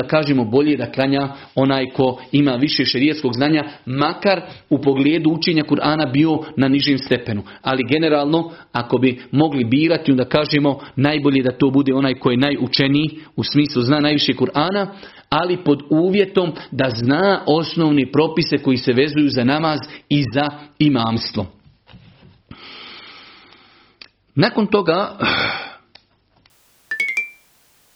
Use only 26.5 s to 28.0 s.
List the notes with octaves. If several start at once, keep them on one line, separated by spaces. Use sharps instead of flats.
A6
C#7
C7
D7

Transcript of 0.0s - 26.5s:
kažemo bolje da klanja onaj ko ima više šerijetskog znanja, makar u pogledu učenja Kur'ana bio na nižim stepenu. Ali generalno, ako bi mogli birati, onda kažemo najbolje da to bude onaj ko je najučeniji, u smislu zna najviše Kur'ana, ali pod uvjetom da zna osnovni propise koji se vezuju za namaz i za imamstvo. Nakon toga,